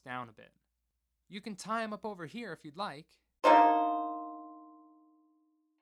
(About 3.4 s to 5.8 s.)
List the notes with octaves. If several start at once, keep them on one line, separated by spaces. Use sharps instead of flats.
A#3 D4 D#4 C5